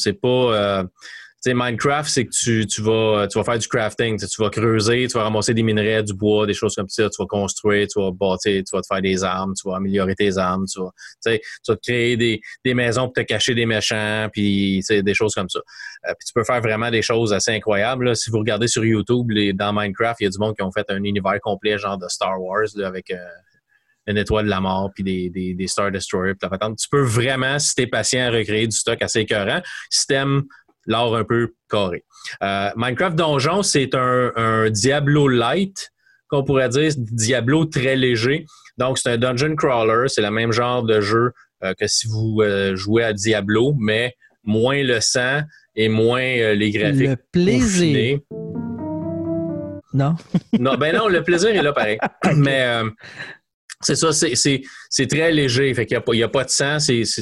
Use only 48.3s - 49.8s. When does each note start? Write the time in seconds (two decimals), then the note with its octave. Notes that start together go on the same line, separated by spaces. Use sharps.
48.31 E3 A3
48.49 G2
48.55 A#3
48.67 G2
48.78 D#4
48.84 E3
49.01 G2 E4
49.19 E3
49.25 E4
49.37 G2
49.49 D4
49.54 G2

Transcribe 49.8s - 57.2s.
Non? Non, ben non, le plaisir est là pareil. Mais c'est ça, c'est- très léger. Fait qu'il n'y a, pas- a de sang, c'est